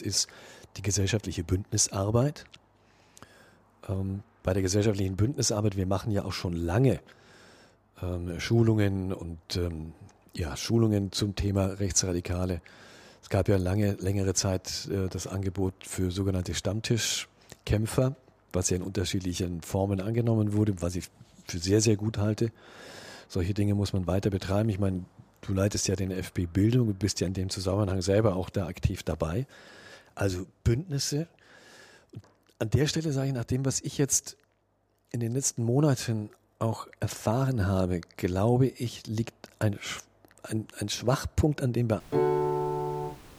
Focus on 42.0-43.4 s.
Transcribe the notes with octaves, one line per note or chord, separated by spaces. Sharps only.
D3 F#4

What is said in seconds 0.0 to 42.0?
ist die gesellschaftliche Bündnisarbeit. Ähm, bei der gesellschaftlichen Bündnisarbeit, wir machen ja auch schon lange ähm, Schulungen und ähm, ja, Schulungen zum Thema Rechtsradikale. Es gab ja lange, längere Zeit äh, das Angebot für sogenannte Stammtischkämpfer, was ja in unterschiedlichen Formen angenommen wurde, was ich für sehr, sehr gut halte. Solche Dinge muss man weiter betreiben. Ich meine, du leitest ja den FB Bildung und bist ja in dem Zusammenhang selber auch da aktiv dabei. Also Bündnisse. An der Stelle sage ich, nach dem, was ich jetzt in den letzten Monaten auch erfahren habe, glaube ich, liegt ein ein, ein Schwachpunkt, an dem wir